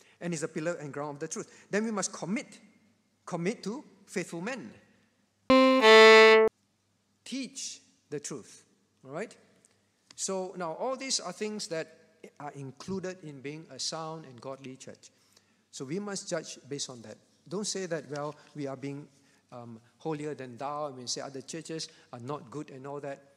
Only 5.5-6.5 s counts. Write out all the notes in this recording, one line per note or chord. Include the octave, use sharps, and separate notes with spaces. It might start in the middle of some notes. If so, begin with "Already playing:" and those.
Already playing: C4
A3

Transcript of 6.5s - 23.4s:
Teach the truth. All right? So now all these are things that are included in being a sound and godly church. So we must judge based on that. Don't say that, well, we are being um, holier than thou, and we say other churches are not good and all that.